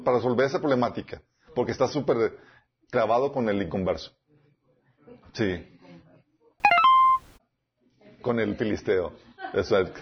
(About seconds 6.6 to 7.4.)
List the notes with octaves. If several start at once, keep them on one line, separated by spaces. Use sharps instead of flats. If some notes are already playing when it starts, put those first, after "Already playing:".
G#5
F5
E6
C6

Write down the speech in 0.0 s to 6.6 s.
para resolver esa problemática. Porque está súper clavado con el inconverso. Sí.